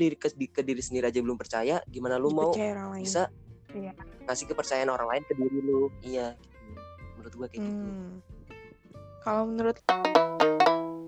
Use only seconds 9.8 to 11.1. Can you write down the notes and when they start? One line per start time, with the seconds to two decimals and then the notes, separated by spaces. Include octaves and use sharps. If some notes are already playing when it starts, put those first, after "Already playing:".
9.89 F#3 F#4
10.05 D#4
10.15 E3 E4
10.40 D#3 D#4
10.60 F#4
10.66 E3 E4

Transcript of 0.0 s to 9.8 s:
diri ke, ke diri sendiri aja belum percaya gimana lu mau Dipercaya bisa Iya. ngasih kepercayaan orang lain ke diri lu iya gitu. menurut gua kayak gitu Hmm. Kalau menurut